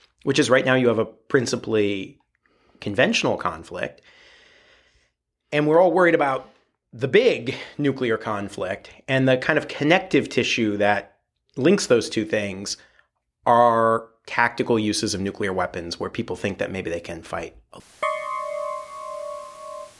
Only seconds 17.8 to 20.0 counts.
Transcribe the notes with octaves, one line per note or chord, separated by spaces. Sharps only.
D5 D#5 C6 C#6